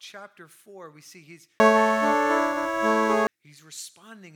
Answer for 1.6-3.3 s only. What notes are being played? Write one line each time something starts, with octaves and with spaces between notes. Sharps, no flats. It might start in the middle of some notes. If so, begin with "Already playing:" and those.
Already playing: A3 C#5
A4
D4
E4
E4
A3
G#4